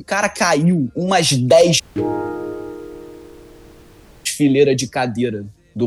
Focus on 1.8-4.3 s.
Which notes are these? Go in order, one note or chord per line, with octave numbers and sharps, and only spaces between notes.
D#4 F4 G#4 A#4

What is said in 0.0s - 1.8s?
cara caiu umas 10